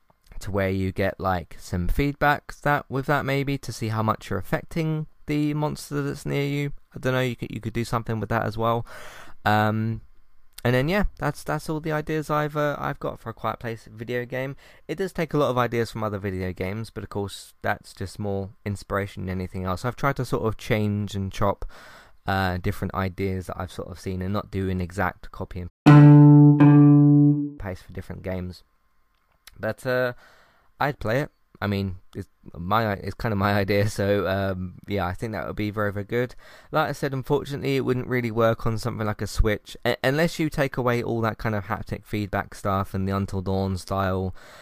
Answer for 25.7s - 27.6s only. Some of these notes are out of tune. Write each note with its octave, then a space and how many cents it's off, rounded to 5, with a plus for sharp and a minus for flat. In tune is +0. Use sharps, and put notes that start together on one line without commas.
D3 -5
D3 -15